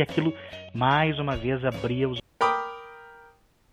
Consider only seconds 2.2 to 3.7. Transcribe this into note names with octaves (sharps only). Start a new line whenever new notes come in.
A#4 G5 B5 D6 D#6